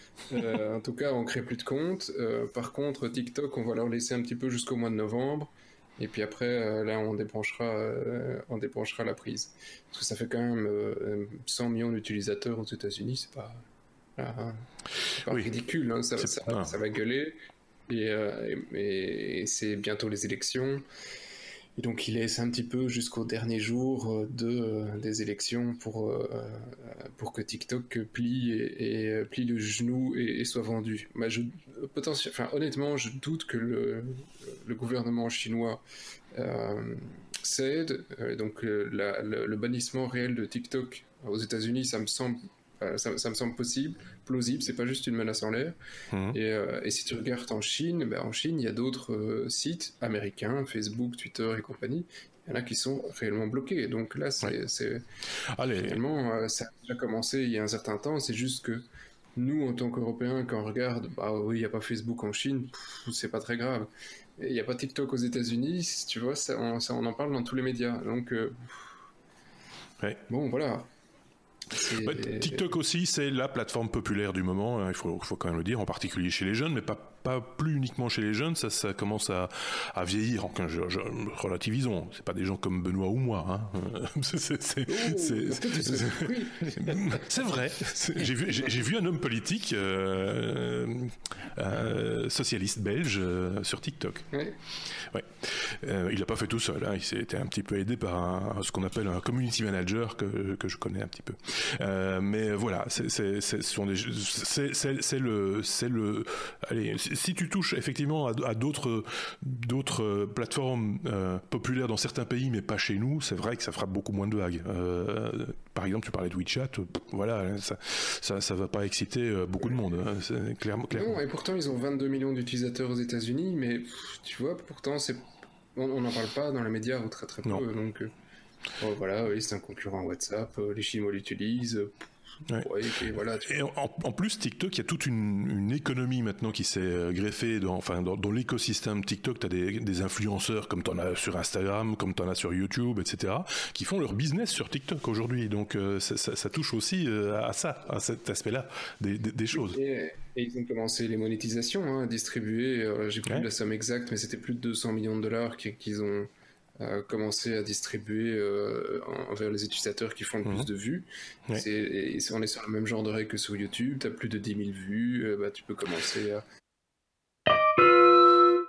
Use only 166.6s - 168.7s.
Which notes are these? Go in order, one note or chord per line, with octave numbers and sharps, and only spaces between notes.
D#5 D6
F4 B4 E6 F6